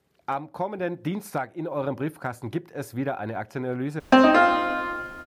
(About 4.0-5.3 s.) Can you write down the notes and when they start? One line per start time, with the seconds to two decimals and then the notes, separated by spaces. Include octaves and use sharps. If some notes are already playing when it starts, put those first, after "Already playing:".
4.12 C4
4.23 D#4
4.34 F4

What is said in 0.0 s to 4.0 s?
Am kommenden Dienstag in eurem Briefkasten gibt es wieder eine Aktienanalyse.